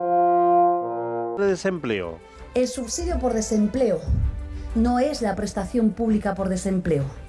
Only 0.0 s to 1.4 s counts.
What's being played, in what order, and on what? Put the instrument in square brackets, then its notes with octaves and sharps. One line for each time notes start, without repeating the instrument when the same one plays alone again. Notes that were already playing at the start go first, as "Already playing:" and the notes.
Already playing: [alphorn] F3
A#2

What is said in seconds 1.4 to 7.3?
de desempleo. El subsidio por desempleo no es la prestación pública por desempleo,